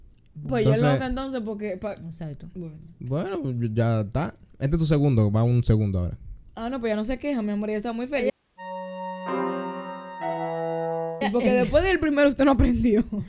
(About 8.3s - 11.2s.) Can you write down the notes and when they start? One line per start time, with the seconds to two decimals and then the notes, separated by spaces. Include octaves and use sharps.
8.58 F#3 A#5
9.26 F3 G3 C4
10.21 E3 E5 F#5